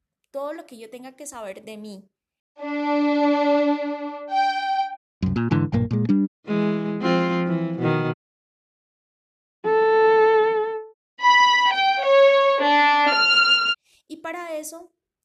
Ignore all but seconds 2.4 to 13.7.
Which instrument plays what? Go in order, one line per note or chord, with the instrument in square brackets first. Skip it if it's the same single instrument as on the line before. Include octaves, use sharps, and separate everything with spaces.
[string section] D4
G5
[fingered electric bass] C2 F#2
A#2
G#2 D3 E3
B1 G2 A#2 A#3
A#2 G#3
G3 D4
[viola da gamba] E3 G#3
F3 C4 F4
E3
B2 D#3
[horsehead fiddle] A4
[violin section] B5
G5
C#5
D4
F6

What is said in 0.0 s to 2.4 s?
todo lo que yo tenga que saber de mí.